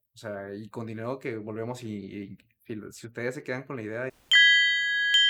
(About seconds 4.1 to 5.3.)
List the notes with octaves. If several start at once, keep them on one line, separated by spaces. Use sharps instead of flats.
G#6 B6 G7
G7